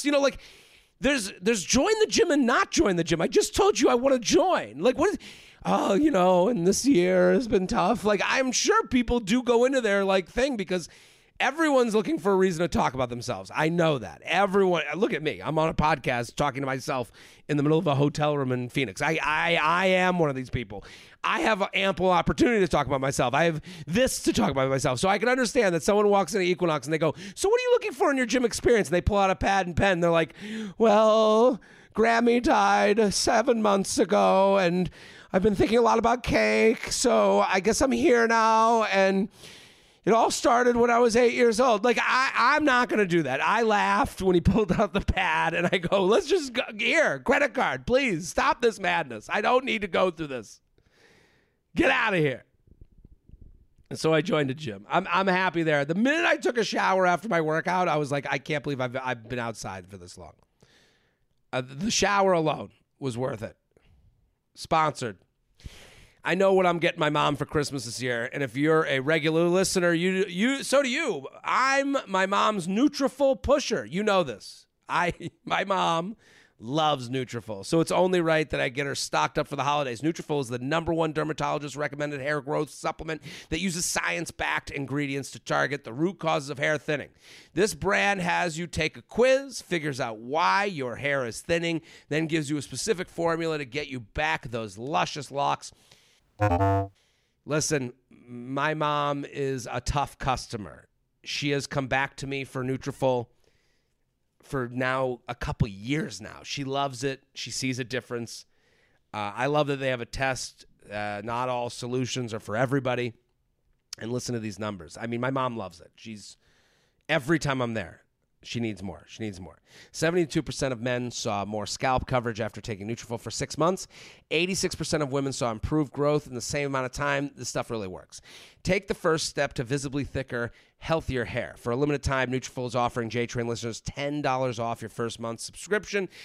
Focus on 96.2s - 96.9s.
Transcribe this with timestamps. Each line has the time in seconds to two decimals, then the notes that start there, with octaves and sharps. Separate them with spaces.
96.41 G#2
96.50 F2
96.58 G2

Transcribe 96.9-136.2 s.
Listen, my mom is a tough customer. She has come back to me for Nutrafol for now a couple years now. She loves it. She sees a difference. Uh, I love that they have a test. Uh, not all solutions are for everybody. And listen to these numbers. I mean, my mom loves it. She's every time I'm there. She needs more. She needs more. 72% of men saw more scalp coverage after taking Nutrafol for six months. 86% of women saw improved growth in the same amount of time. This stuff really works. Take the first step to visibly thicker, healthier hair. For a limited time, Nutrafol is offering JTrain listeners $10 off your first month subscription